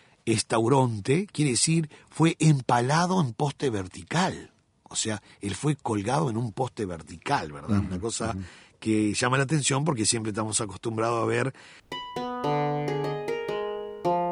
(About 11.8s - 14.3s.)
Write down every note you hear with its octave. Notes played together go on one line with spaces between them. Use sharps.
B5
B3
D3
G#4
D#5
A#4
G#3
F3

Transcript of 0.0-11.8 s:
estauronte, quiere decir fue empalado en poste vertical. O sea, él fue colgado en un poste vertical, ¿verdad? Una cosa que llama la atención porque siempre estamos acostumbrados a ver